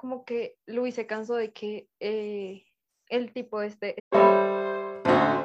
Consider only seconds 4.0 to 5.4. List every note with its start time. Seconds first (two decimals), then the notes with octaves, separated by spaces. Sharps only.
4.12 G3 G4 A4 C5 C#5 E5 B5
5.05 A1 D2 A3 F#4 C5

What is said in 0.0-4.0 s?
como que Luis se cansó de que eh, el tipo este